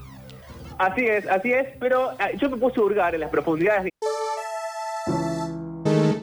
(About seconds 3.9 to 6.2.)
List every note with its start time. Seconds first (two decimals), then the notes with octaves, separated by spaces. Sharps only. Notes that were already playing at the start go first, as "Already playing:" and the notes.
4.02 A4 D5
4.37 E5 A5
5.07 C#2 E3 C#5
5.85 D#3 G#3 A3 A4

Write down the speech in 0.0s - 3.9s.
Así es, así es, pero eh, yo me puse a hurgar en las profundidades de